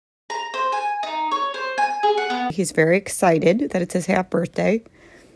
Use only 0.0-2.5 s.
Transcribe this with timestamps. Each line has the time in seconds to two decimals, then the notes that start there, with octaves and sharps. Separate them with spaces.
0.30 A#5
0.54 C5
0.72 G#5
1.03 D#4
1.31 C#5
1.54 C5
1.78 G#5
2.03 G#4
2.18 F#5
2.30 B3